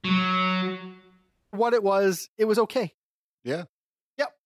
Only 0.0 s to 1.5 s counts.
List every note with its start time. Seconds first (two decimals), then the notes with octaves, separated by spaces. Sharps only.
0.04 F#3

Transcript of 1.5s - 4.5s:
what it was, it was okay. Yeah. Yep.